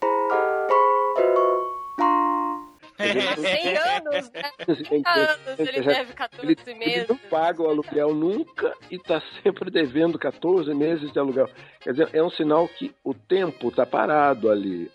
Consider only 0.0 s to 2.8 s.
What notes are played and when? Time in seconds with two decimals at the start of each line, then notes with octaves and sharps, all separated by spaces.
0.02 E4 G#4 C5 A#5 B5
0.30 G4 A4 D#5 F#5 D6 F6
0.69 G#4 C5 B5 C#6
1.16 F4 F#4 B4 C5 D#5 E5
1.36 C#6
1.98 D4 F4 F5 A#5 C6 C#6